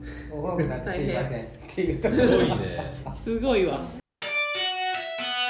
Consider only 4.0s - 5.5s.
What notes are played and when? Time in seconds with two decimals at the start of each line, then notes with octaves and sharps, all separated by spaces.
4.23 D5
4.55 F#4
4.95 E5
5.19 B3